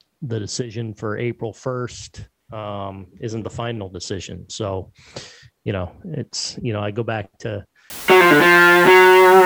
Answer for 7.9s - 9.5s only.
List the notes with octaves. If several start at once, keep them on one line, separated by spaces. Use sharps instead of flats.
F#3
F3
D3
F3
F#3